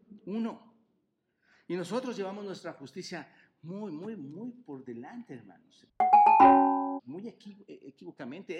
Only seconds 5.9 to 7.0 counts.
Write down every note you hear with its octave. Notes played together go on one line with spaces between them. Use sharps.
F#5
G#5
A5
C#4 F#4 C#5 B5